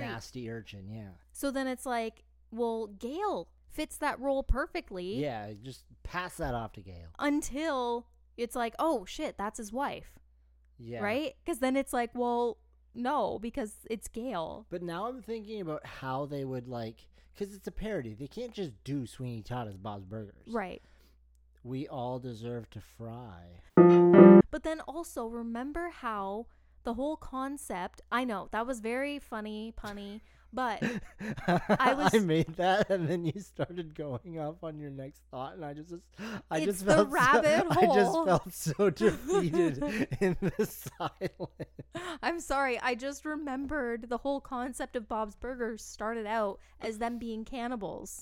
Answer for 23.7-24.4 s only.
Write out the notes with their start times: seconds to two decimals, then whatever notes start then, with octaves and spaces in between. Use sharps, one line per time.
23.77 F3
24.13 G3
24.18 F3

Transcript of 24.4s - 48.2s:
But then also remember how the whole concept, I know that was very funny, punny, but I was- made that, and then you started going off on your next thought, and I just, I It's just felt, so- rabbit I just felt so defeated in the silence. I'm sorry, I just remembered the whole concept of Bob's Burgers started out as them being cannibals.